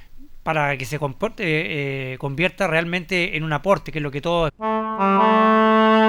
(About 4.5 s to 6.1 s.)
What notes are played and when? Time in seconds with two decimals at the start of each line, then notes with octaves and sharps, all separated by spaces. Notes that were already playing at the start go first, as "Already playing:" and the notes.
4.61 A3
4.99 G3
5.18 A3